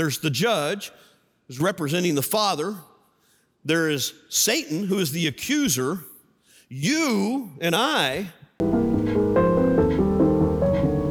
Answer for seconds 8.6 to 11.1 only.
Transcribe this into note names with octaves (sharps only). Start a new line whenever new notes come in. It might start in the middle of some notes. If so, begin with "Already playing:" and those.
Already playing: G#2 E3 G3 B4
A#3
G#2
G#3
F3 C5
C4 B4
D#2 A4
G3
D#3 C5
D#2
F#1 C#5
D3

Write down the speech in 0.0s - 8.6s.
There's the judge, who's representing the Father. There is Satan, who is the accuser. You and I